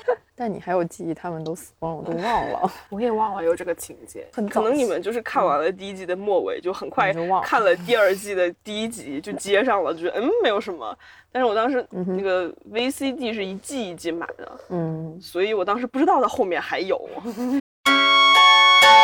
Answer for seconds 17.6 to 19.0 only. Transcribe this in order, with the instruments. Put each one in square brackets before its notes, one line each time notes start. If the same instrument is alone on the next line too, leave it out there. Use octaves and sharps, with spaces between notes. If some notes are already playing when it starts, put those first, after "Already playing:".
[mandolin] C#4 E4 G4 [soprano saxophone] C#6
[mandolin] F#4 C#5 F#5 A5
F#4 C#5 F#5 A5